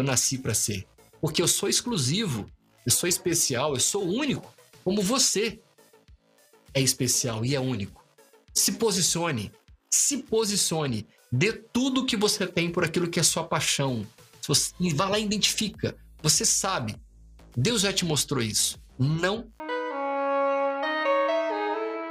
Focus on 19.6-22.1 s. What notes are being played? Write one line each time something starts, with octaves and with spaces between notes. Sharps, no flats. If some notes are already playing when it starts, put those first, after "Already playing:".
Already playing: D#4
B4
C#4 C#5
D#4 D#5
C#5
E5
G#4
E4 A4